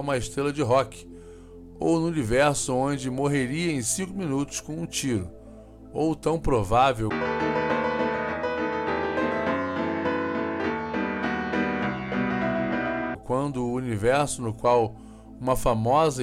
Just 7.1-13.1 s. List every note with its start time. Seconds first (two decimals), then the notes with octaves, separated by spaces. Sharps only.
7.11 D#2 G4
7.21 B4
7.25 A4
7.40 D#3 A3 A4
7.55 B4
7.70 D#2 C5
7.84 B4
7.98 D#3 A3 B4
8.14 D#5
8.28 E2 D#5
8.43 B4
8.58 D#3 A3 A4
8.72 A4
8.87 E2 G4
9.03 G4
9.17 D#3 A3 C5
9.32 E5
9.46 F#2 C5
9.76 E3 A3
10.05 F#2 B4
10.35 E3 A3
10.60 G4
10.64 D#2 A4
10.94 D#3 G3 B3
11.23 D#2 F#4
11.53 D#3 G3 B3
11.82 C2
12.12 B2 G3 B3
12.30 F#4
12.41 C2 E4
12.55 E4
12.70 B2 G3 B3 D#4
12.85 E4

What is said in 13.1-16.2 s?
quando o universo no qual uma famosa